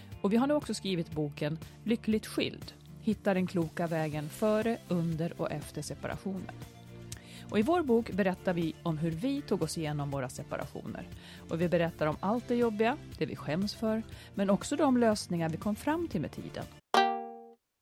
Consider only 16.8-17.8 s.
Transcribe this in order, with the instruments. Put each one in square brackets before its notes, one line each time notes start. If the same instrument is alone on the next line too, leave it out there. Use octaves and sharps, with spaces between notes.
[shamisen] A#3 G4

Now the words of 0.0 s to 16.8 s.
och vi har nu också skrivit boken Lyckligt skild. Hitta den kloka vägen före, under och efter separationen. Och I vår bok berättar vi om hur vi tog oss igenom våra separationer. Och Vi berättar om allt det jobbiga, det vi skäms för, men också de lösningar vi kom fram till med tiden